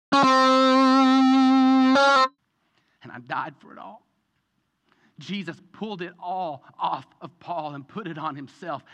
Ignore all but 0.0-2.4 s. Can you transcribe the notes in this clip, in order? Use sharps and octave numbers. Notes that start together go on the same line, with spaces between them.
C#4
C4
C#4
C4